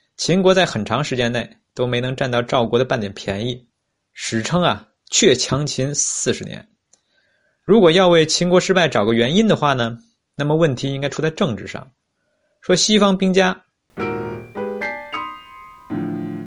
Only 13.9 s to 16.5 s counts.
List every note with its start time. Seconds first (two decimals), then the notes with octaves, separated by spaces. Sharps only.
13.97 D#1 G#2 F#4 A#4 E6 D7
14.55 G#3 G4 B4
14.81 D5 G#5 A5 G6 B6 C7
15.13 B5 C6 D#6 C#7 F7
15.90 A2 D3 E3 F3